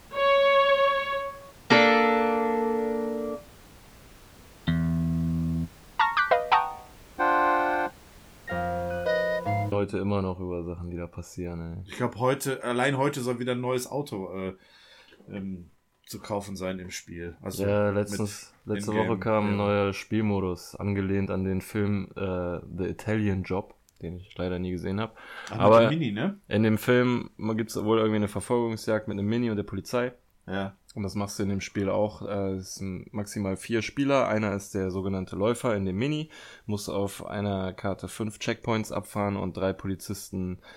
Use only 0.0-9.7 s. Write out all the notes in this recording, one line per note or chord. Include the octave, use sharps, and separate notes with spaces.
C#5
A#3 D4 A4
E2
A5 A#5 C#6 F6 A#6
D6 F#6 G6 B6
B4 D#5 F5
F#5 G5 A5 A#5 C#6 D#6
D4 F4 C5 F#5 G5
F2 F5 A#6
F#6 D#7
B4 D#5 F#6
G#2 F5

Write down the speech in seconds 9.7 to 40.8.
heute immer noch über Sachen, die da passieren. Ey. ich glaube heute, allein heute soll wieder ein neues Auto äh, ähm, zu kaufen sein im Spiel. Also Ja, letztens, letzte Woche kam ein ja. neuer Spielmodus, angelehnt an den Film äh, The Italian Job. den ich leider nie gesehen habe. Aber Mini, ne? in dem Film gibt es wohl irgendwie eine Verfolgungsjagd mit einem Mini und der Polizei. Ja. Und das machst du in dem Spiel auch. Äh, es sind maximal vier Spieler. Einer ist der sogenannte Läufer in dem Mini, muss auf einer Karte fünf Checkpoints abfahren und drei Polizisten